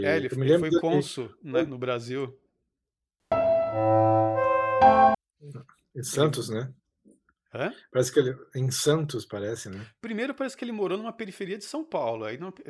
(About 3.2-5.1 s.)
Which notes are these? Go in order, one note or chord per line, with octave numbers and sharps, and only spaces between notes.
E5
A2
C5
A3 G5